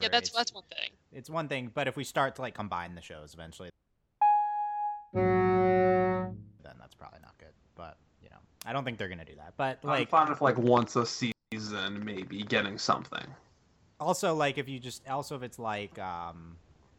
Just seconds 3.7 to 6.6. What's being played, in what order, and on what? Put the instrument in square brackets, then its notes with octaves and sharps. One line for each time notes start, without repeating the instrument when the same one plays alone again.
[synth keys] G#5
[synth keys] A#1 G#2 [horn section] F#3